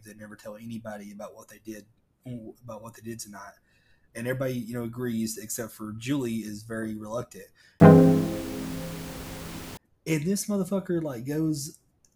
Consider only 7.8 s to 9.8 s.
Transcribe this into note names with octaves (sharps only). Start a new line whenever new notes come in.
G2 E3 G#3 C4